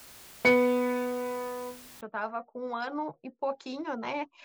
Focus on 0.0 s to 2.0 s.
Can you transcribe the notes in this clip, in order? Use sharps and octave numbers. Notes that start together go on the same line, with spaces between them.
B3 C#7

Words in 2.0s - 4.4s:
Eu estava com um ano e pouquinho, né?